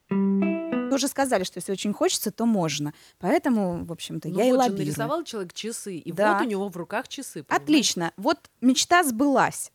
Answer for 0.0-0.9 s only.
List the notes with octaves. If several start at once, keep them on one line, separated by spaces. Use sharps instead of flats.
G3
E4
B3